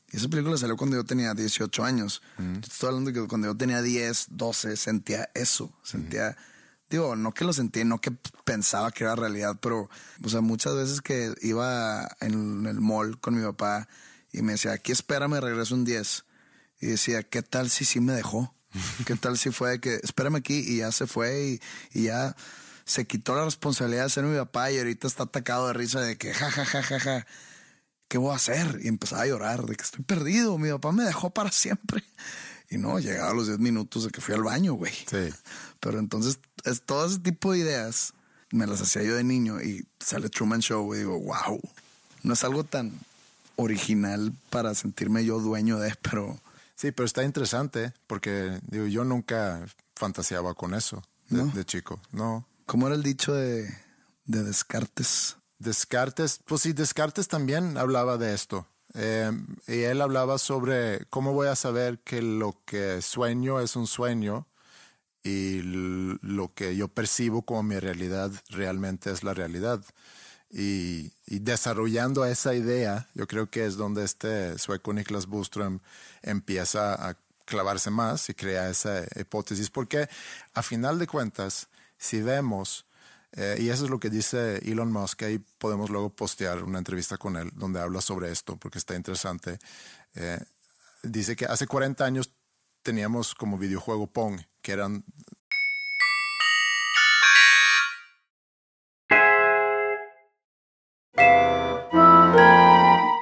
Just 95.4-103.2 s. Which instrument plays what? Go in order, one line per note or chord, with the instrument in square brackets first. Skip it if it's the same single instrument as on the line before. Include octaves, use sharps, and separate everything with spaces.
[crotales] C#7
D6 B6
D#6 A#6 F7 F#7
F6 F#6 A6 C#7 F7 F#7
C#6 G6 G#6 D7 D#7
A#6 B6 D7 D#7 F7 F#7
[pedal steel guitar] G#4 C5 E5 F#5 G#5
[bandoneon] E2 C3 D6 [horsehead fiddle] B4 [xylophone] F5 B6 E7
[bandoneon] F2 F3 [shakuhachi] E4 [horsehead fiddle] B5
[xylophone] A#4 G#6 [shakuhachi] G5 [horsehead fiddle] A#5 B5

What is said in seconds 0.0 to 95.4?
Y esa película salió cuando yo tenía 18 años. Te Estoy hablando de que cuando yo tenía 10, 12, sentía eso. Sentía, digo, no que lo sentía, no que pensaba que era realidad, pero, o sea, muchas veces que iba en el mall con mi papá y me decía, aquí espérame, regreso un 10. Y decía, ¿qué tal si sí me dejó? ¿Qué tal si fue que espérame aquí y ya se fue y, y ya se quitó la responsabilidad de ser mi papá y ahorita está atacado de risa de que ja, ja, ja, ja, ja. ¿Qué voy a hacer? Y empezaba a llorar de que estoy perdido, mi papá me dejó para siempre. Y no, llegaba a los 10 minutos de que fui al baño, güey. Sí. Pero entonces, es, todo ese tipo de ideas me las hacía yo de niño y sale Truman Show y digo, wow, no es algo tan original para sentirme yo dueño de, pero Sí, pero está interesante porque digo, yo nunca fantaseaba con eso. de, ¿No? de chico, no. ¿Cómo era el dicho de, de Descartes? Descartes, pues sí, Descartes también hablaba de esto. Eh, y él hablaba sobre cómo voy a saber que lo que sueño es un sueño y lo que yo percibo como mi realidad realmente es la realidad. Y, y desarrollando esa idea, yo creo que es donde este sueco Niklas Boström empieza a clavarse más y crea esa hipótesis, porque a final de cuentas, si vemos, eh, y eso es lo que dice Elon Musk, ahí podemos luego postear una entrevista con él donde habla sobre esto, porque está interesante. Eh, dice que hace 40 años teníamos como videojuego Pong, que eran